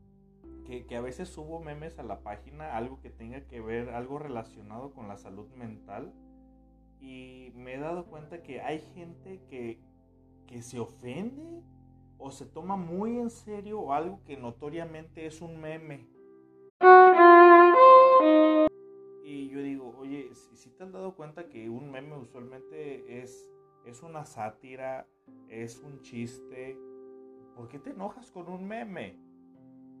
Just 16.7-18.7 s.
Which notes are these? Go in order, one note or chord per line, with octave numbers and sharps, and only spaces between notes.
F#4
F4
C5
D#4